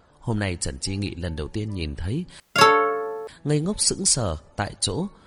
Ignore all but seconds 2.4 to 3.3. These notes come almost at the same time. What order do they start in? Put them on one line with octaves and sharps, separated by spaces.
F5 C#5 A4